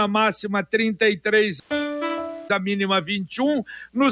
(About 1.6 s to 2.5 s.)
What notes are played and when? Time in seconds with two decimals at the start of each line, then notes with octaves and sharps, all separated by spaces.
1.71 D4 D5
2.02 E4
2.17 E5